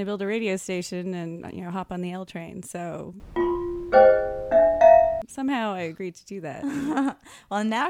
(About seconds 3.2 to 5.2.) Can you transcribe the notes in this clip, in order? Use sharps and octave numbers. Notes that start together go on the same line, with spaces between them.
F4 C6
G#4 B4 C5 D#5 G5
D4 E5
E5 F5 A#5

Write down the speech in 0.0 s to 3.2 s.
build a radio station and, you know, hop on the L train. So